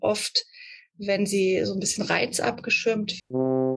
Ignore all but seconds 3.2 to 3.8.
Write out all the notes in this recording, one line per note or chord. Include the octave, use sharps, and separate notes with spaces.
C3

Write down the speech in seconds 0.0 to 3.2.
oft, wenn sie so ein bisschen reizabgeschirmt